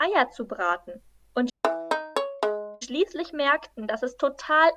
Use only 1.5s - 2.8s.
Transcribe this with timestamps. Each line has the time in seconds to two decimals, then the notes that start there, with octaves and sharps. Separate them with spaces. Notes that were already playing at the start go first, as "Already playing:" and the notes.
1.65 E3
1.91 D#4
2.16 C#5
2.43 G#3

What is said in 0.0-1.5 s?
Eier zu braten und